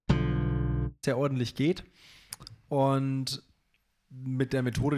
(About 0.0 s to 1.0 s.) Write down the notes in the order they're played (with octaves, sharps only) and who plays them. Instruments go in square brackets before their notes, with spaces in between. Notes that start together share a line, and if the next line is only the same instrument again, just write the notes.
[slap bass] B1 D3 F3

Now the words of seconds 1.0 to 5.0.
sehr ordentlich geht. Und mit der Methode,